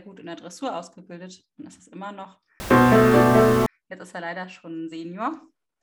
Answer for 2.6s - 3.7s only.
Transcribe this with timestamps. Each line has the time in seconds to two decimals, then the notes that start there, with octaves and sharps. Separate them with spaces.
2.70 B2 C5
2.92 A3
3.13 B2 D5
3.35 A3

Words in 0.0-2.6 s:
gut in der Dressur ausgebildet und das ist immer noch.